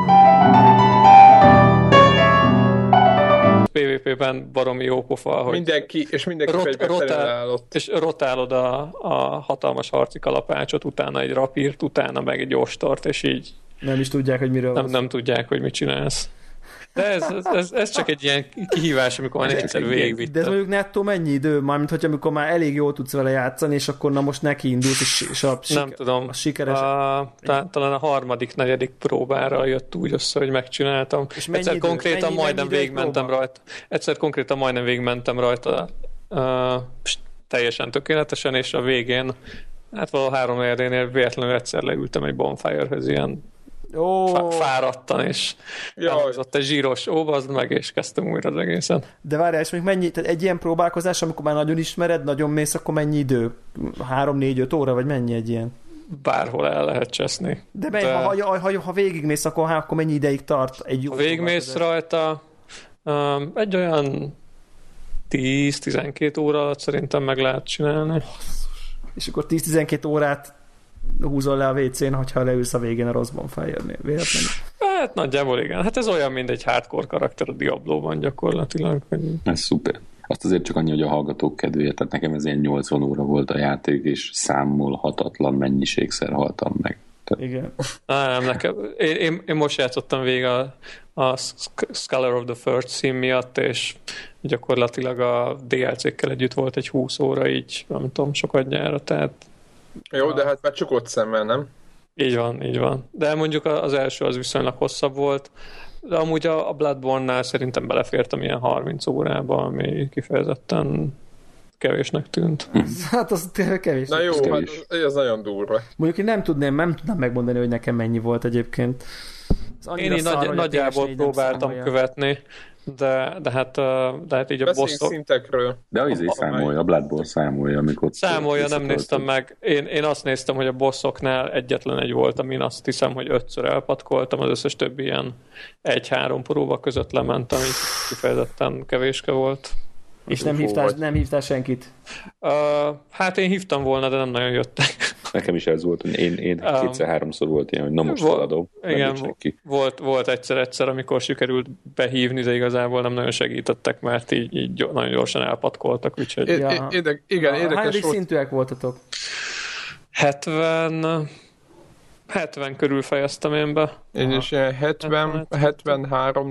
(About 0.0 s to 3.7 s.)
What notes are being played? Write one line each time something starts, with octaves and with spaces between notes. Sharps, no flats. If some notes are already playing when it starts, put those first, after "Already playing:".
Already playing: F#2 C#3 F#3 B5
G5
E5
B2 G3 F#5
A5
A5
B5
A5
G5
G5
E5
E2 B2 G3 D5
C#5
E5
B2 G3
F#5
E5
D5
D5
A2 G3 E5